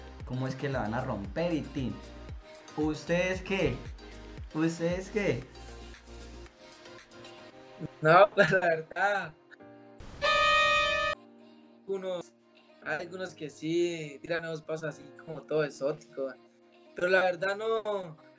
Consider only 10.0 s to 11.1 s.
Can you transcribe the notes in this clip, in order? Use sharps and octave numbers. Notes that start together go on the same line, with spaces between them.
D5 D#5